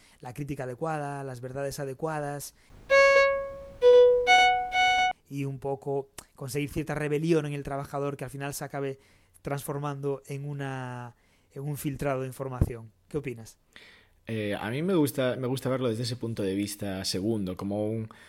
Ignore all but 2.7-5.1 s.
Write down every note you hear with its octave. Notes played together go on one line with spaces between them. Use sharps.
C#5
B4
F#5
F#5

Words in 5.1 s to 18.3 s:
y un poco conseguir cierta rebelión en el trabajador que al final se acabe transformando en, una, en un filtrado de información. ¿Qué opinas? Eh, a mí me gusta, me gusta verlo desde ese punto de vista segundo, como un,